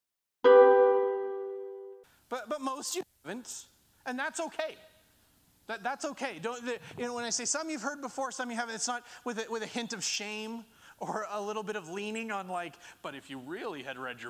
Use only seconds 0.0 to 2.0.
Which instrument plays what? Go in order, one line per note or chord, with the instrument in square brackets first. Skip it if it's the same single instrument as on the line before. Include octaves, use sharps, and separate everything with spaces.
[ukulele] G4 B4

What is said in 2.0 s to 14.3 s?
but, but most you haven't, and that's okay. That, that's okay. Don't, the, you know, when I say some you've heard before, some you haven't, it's not with a, with a hint of shame or a little bit of leaning on, like, but if you really had read your